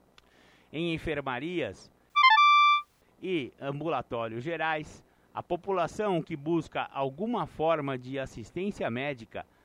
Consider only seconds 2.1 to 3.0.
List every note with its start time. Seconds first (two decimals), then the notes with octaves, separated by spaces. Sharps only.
2.16 D6
2.23 C6
2.30 A5
2.37 D6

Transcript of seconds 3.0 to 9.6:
e ambulatórios gerais, a população que busca alguma forma de assistência médica